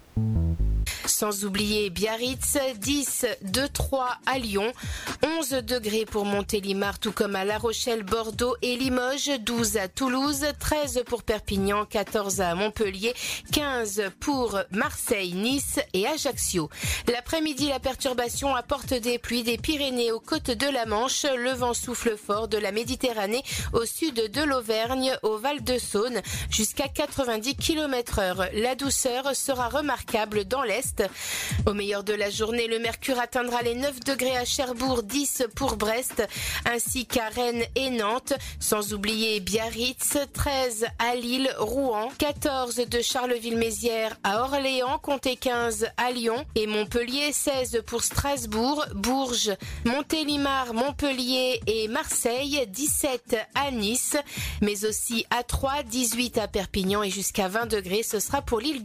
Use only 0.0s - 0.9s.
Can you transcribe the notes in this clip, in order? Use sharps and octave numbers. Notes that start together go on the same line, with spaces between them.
A2
E2
G#1